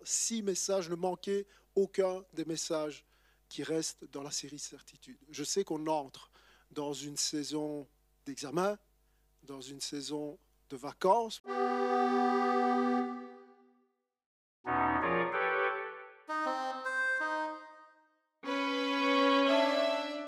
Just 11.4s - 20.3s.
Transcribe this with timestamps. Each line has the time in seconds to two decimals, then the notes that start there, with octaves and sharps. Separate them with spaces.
11.47 B3 G4
14.66 E2 B2 B3 C#4 D#4
15.02 F3 F4 G#4 A#4 C#5 D5
15.33 G4 A4 B4 C#5 G5
16.29 D#4
16.46 C4
16.85 C5
17.20 D#4
18.46 C#4 B4
19.47 D4 E5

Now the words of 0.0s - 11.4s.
six messages, ne manquer aucun des messages qui restent dans la série Certitude. Je sais qu'on entre dans une saison d'examen, dans une saison de vacances